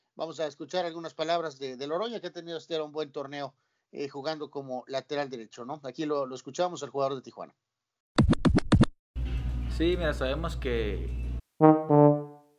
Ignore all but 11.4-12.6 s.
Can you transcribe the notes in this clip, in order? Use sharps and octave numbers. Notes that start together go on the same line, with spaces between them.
D#3
D3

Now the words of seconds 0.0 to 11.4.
Vamos a escuchar algunas palabras de, de Loroña, que ha tenido este un buen torneo eh, jugando como lateral derecho, ¿no? Aquí lo, lo escuchamos al jugador de Tijuana. Sí, mira, sabemos que,